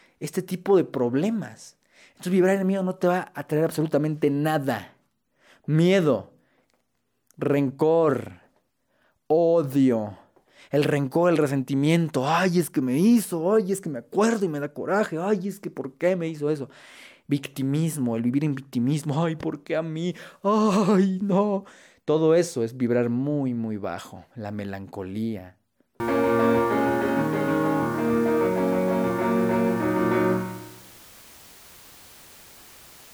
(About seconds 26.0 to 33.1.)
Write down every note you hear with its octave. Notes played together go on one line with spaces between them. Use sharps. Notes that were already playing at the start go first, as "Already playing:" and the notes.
Already playing: A#2
A#3 C#4
A#2
A#3 C#4
A#2
G#3 C#4
A#2
G#3 C#4
D#3
G#3 C#4
D#3
G#3 C#4
A#2
A#3 D#4
A#2
A#3 D#4
F#3
A#3 C#4
F#3
A#3 C#4
A#2
F#3 A#3
A#2
F#3 A#3
A#2
F#3 D#4
A#2
F#3 D#4